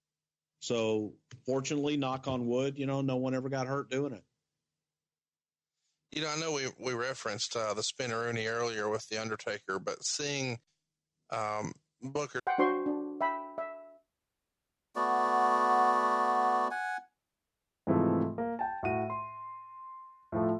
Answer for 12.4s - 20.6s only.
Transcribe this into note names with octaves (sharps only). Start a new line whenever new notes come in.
F#5 G5 C6
D4 F#4 C5 C6 C#6
D4
E5 G5 B5
E5
A3 B3 F#4 D5
F#5 G#5
G#2 C3 E3 F3 A3
A#3
G5 A5
A2 F#4 D#7
C6
A2 F3 A3